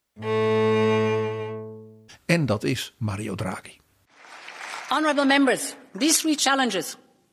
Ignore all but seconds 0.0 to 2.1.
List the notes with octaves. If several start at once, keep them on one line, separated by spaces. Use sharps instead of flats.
A2 A3